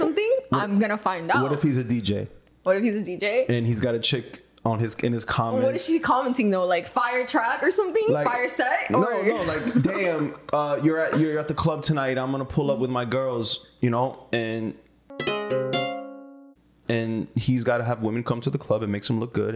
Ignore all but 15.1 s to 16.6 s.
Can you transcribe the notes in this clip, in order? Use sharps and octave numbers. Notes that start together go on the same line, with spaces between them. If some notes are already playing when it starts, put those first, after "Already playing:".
Already playing: C#4
E5
G#3 D#5
C3
C#4 F5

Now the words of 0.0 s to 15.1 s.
something, what- I'm gonna find out. What if he's a DJ what if he's a DJ? and he's got a chick on his in his comments? What is she commenting though? Like fire track or something? Like- fire set? No, or? no, like damn, uh, you're at you're at the club tonight. I'm gonna pull up with my girls, you know, and